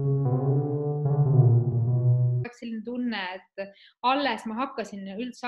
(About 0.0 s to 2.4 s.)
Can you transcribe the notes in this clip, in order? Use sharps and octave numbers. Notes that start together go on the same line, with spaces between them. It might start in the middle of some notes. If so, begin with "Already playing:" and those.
Already playing: C#3
B2
C3
C#3
D3
C#3
D3
C3
B2
A#2
A#2
B2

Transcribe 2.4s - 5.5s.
aeg selline tunne, et alles ma hakkasin üldse